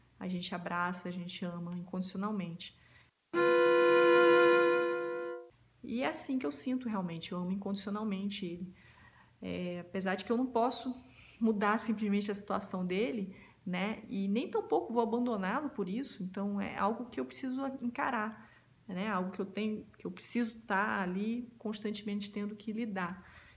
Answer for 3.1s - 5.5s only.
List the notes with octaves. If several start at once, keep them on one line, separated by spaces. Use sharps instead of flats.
F4 B4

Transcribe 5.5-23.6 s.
E é assim que eu sinto realmente, eu amo incondicionalmente ele. É, apesar de que eu não posso mudar simplesmente a situação dele, né? E nem tampouco vou abandoná-lo por isso. Então é algo que eu preciso encarar, né? Algo que eu tenho, que eu preciso estar ali constantemente tendo que lidar.